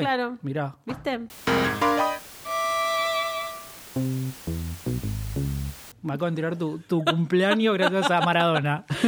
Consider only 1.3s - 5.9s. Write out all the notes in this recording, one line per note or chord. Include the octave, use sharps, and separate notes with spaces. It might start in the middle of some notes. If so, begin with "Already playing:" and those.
C2 F2 G#3 A#4
G#2 G#6
D4 A#4 F5 B5 C6 D6
D5 D#5 G5 B5 D#6
E5 D6
C3
E2
B1
G#1
C#2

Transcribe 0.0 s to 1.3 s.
Claro. Mirá, ¿Viste?